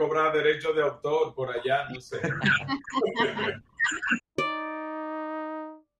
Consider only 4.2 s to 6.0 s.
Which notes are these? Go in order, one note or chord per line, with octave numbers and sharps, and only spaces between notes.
D#4 D5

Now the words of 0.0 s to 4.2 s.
cobrar derechos de autor por allá, no sé.